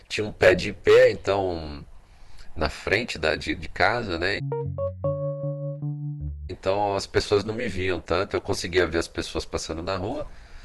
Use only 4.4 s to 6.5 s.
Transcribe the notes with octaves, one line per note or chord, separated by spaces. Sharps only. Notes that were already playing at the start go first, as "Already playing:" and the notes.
Already playing: C#3
A#4
F#2
C#5
D3 C#5
D3
D3
D2